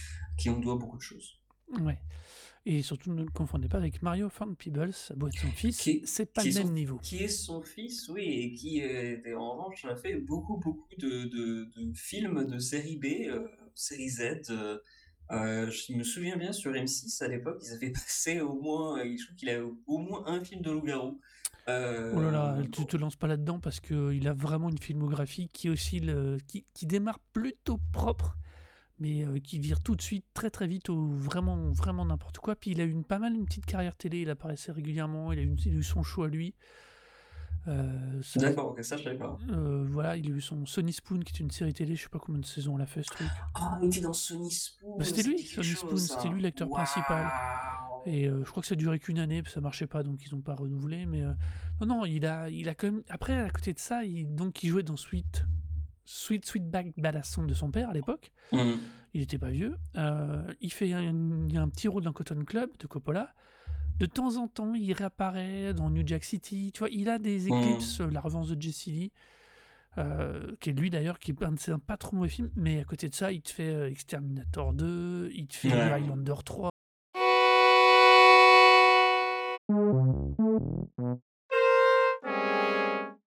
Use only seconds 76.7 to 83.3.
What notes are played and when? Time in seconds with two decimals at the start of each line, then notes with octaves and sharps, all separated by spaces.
77.17 F#4 B4
79.69 G#3
79.92 C3
80.13 C#2
80.39 A3
80.58 E1
80.98 B2
81.52 A#4 C5
82.24 G3 G#3 A#3 C4 C#4 G#4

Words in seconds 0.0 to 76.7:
qui on doit beaucoup de choses. Ouais. Et surtout, ne le confondez pas avec Mario Van Peebles, doit être son fils, Qui- c'est pas le même son- niveau. Qui est son fils, oui, et qui euh, en revanche a fait beaucoup, beaucoup de, de, de films de série B, euh, série Z. euh, je me souviens bien sur M6 à l'époque, ils avaient passé au moins, je trouve qu'il a au moins un film de loup-garou. Euh, Oh là là, tu te lances pas là-dedans parce qu'il a vraiment une filmographie qui aussi le, qui, qui démarre plutôt propre, mais euh, qui vire tout de suite très très vite au vraiment vraiment n'importe quoi. Puis il a eu une, pas mal une petite carrière télé, il apparaissait régulièrement, il a eu, une- il a eu son show à lui. Euh, D'accord, ok, ça je savais pas. euh, voilà, il a eu son Sonny Spoon qui est une série télé, je sais pas combien de saisons elle a fait ce truc. Ah, il était dans Sonny Spoon. Bah, c'était lui, chose, Spoon, c'était lui l'acteur principal. Et euh, je crois que ça a duré qu'une année, puis ça marchait pas, donc ils n'ont pas renouvelé. Mais non, non, il a, il a quand même. Après, à côté de ça, il, donc il jouait dans Sweet, Sweet, Sweetback Badass Song de son père à l'époque. Mhm. Il était pas vieux. Euh, il fait un, il y a un petit rôle dans Cotton Club de Coppola. De temps en temps, il réapparaît dans New Jack City. Tu vois, il a des éclipses, euh, La Revanche de Jesse Lee, euh, qui est lui d'ailleurs, qui est un de ses pas trop mauvais films. Mais à côté de ça, il te fait euh, Exterminator 2, il te fait Ouais. Highlander 3.